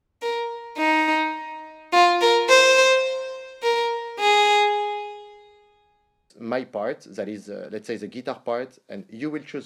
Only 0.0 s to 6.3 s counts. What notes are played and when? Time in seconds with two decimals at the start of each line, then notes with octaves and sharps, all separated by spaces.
0.22 A#4
0.79 D#4
1.93 F4
2.21 A#4
2.49 C5
3.63 A#4
4.20 G#4